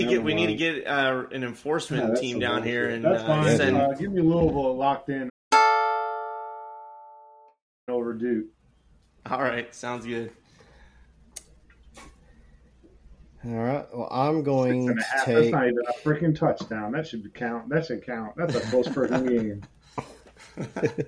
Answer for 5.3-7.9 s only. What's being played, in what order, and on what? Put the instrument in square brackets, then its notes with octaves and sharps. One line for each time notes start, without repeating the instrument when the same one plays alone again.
[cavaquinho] A4 D5 F5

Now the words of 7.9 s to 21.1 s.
over Duke. All right, sounds good. All right. Well, I'm going and a to half. That's take. not even a freaking touchdown. That should be count. That should count. That's a close freaking